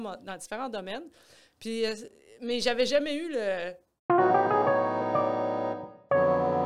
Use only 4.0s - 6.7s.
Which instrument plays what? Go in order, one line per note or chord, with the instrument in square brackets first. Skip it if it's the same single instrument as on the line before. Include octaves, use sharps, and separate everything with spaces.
[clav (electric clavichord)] F4
[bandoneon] A2 F#3 B3 D#4 [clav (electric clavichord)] F#4
[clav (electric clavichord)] G4
G#4
C#5
D5
[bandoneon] F2 D3 F#3 B3 [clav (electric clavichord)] C#5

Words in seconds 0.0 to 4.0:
dans différents domaines. Puis, euh, mais j'avais jamais eu le